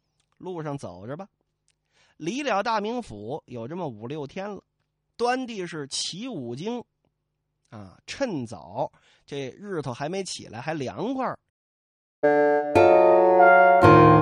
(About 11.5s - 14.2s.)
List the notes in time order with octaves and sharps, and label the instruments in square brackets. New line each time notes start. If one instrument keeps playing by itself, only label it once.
[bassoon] D3
[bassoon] F#3 [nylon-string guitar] F4 A4 [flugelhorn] D#5
[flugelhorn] F5
[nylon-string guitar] D2 A2 D#3 [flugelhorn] F4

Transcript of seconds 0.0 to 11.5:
路上走着吧，离了大名府有这么五六天了。端地是起五经，啊，趁早，这日头还没起来，还凉快